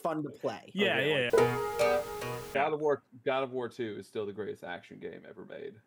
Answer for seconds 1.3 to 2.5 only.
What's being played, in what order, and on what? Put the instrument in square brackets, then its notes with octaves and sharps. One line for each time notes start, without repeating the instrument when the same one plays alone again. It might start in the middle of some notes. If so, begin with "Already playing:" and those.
[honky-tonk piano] B4
[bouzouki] B2 [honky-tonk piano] G#4 A#4
[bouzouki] G3 B3
B2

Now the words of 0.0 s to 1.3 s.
fun to play. Yeah, Okay, yeah, like, yeah.